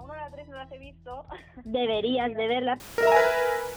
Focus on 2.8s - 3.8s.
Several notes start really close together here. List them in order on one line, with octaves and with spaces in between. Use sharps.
A#4 E5 A#5 G#5 B4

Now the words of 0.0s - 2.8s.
1 a la 3 no las he visto. Deberías de verlas